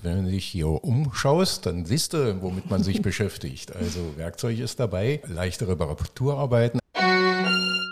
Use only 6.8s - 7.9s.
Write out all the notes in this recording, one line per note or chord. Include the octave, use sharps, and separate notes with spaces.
F#3 F#4
F6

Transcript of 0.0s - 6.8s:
wenn du dich hier umschaust, dann siehst du, womit man sich beschäftigt. Also Werkzeug ist dabei, leichte Reparaturarbeiten,